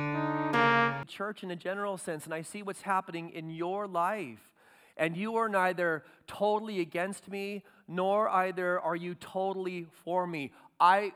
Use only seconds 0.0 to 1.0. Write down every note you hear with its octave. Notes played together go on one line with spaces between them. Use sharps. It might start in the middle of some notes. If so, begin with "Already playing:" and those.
Already playing: D3 D4
D#4
C#3 A#3 C#4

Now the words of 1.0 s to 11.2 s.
church in a general sense, and I see what's happening in your life and you are neither totally against me, nor either are you totally for me. I